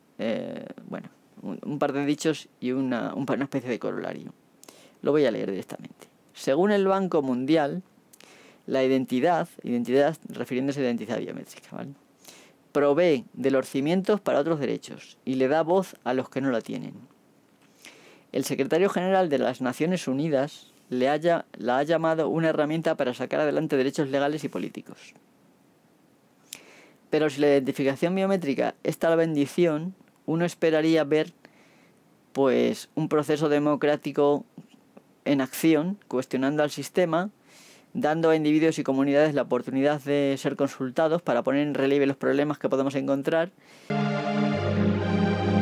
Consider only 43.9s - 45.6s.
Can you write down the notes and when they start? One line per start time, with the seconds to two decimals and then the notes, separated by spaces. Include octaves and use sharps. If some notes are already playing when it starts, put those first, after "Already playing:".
Already playing: D3 G#3 D4 F5
44.52 G2 F3 G#3
44.97 G5